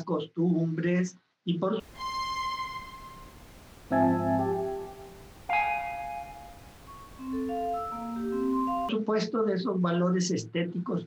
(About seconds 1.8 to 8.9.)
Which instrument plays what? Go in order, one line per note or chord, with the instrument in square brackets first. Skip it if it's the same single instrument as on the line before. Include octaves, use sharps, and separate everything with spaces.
[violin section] C6
[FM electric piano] G#2 F3 C4 E5 G#5 A5
G4
[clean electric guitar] F5 G#5
[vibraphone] C#6
C4
A4
F5
E6
A#3
G4
C4
C6
F5